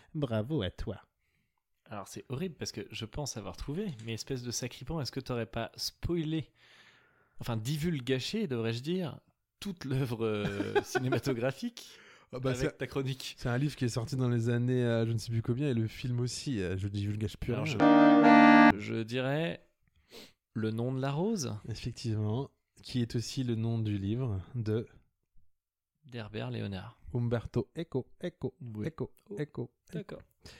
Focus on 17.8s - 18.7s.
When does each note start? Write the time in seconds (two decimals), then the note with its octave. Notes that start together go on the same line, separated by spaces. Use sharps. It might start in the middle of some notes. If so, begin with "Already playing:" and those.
Already playing: D#3 A#3 D4
18.19 D#3 A#3 D4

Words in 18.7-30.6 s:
je, je dirais le nom de la rose Effectivement, qui est aussi le nom du livre de d'Herbert Léonard. Umberto Eco, Eco, Oui. Eco, Oh. Eco. D'accord.